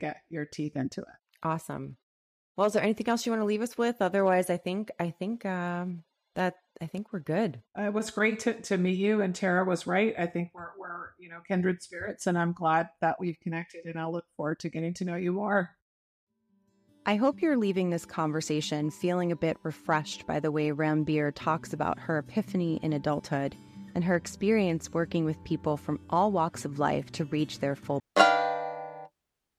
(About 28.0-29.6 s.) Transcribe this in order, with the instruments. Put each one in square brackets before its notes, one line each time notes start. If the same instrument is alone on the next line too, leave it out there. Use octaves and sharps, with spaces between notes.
[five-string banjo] D#3 D4 B4 F5 G5